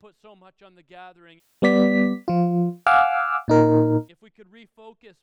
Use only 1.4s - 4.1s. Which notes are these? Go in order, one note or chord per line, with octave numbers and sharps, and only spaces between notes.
G3 B3 D5 B6
F3 F4
F5 F#5 G#5 D6 E6 F6
A#2 D#4 A#4